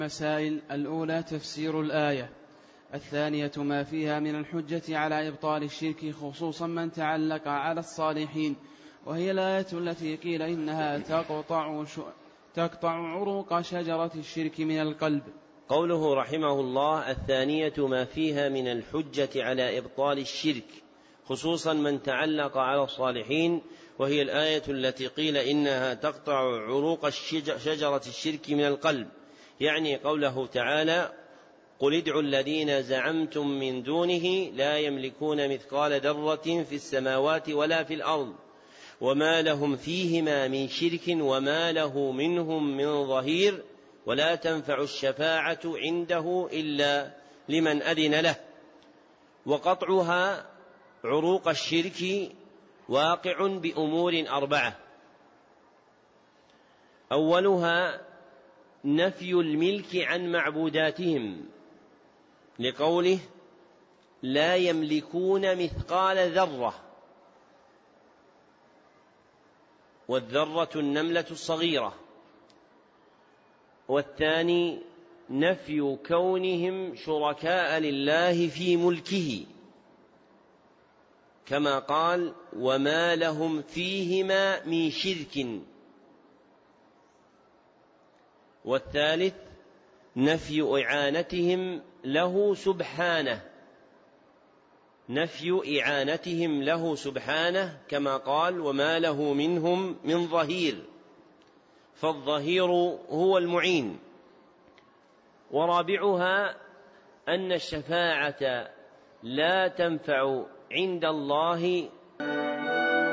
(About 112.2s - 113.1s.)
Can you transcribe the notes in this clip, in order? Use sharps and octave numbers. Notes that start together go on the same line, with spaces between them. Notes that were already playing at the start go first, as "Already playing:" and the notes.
Already playing: D3 B3 D4 F#5
E3 B3 D4 F#5